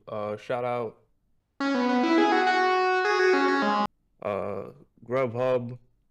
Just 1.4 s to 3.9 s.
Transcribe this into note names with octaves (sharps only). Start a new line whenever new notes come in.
C#4
B3
B3
E4
G#4
F#4
F#4
G#4
F#4
C#4
C#4
G#3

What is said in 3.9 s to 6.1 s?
uh, Grubhub.